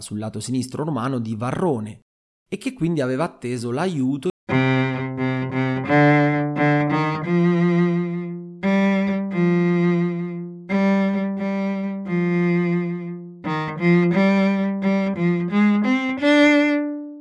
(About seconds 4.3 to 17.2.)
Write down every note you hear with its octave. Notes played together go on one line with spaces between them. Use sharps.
C3
C3
C3
D3
D3
D#3
F3
G3
F3
G3
G3
F3
D#3
F3
G3
G3
F3
G#3
C4
D4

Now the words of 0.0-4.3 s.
sul lato sinistro romano di Varrone e che quindi aveva atteso l'aiuto